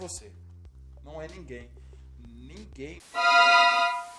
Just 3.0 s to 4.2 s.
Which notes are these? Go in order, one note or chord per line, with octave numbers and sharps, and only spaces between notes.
F5 B5 D#6 F6 B6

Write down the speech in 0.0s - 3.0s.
você, não é ninguém. Ninguém